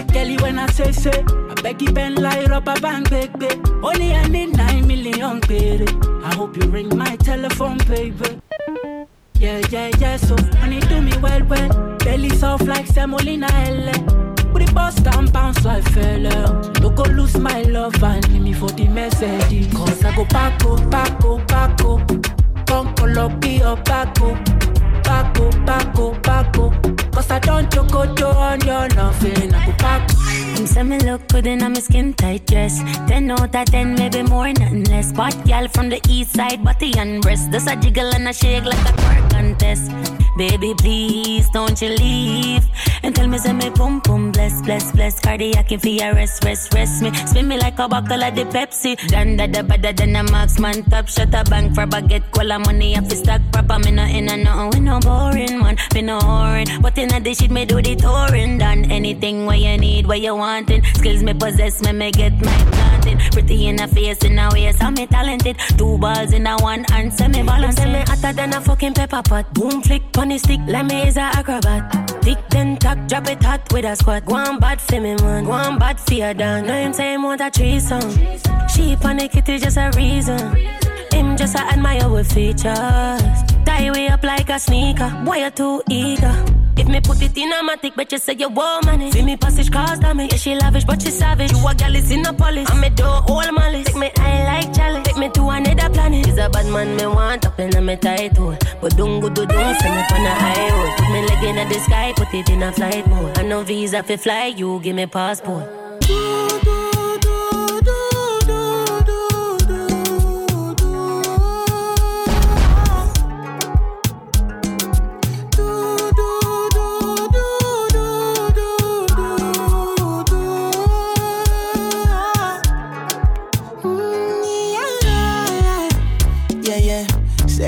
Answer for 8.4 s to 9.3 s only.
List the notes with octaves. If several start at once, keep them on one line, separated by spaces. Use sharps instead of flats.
D#5
D5
D#4
B4
D4